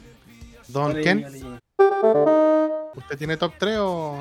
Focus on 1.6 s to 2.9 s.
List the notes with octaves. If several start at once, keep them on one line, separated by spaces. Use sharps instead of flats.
G4
G4
A3
D3
D#4